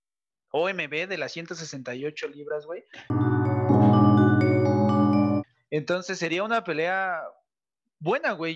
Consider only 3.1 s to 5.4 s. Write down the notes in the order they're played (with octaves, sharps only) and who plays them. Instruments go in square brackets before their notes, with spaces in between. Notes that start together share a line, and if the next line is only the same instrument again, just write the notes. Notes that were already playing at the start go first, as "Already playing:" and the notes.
Already playing: [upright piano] G#2 B2 [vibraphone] D4
[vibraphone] F#4
C#5
[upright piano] G#2 B2 [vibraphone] G#3
[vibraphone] D4
F#4
C#5
G#3
D4
D5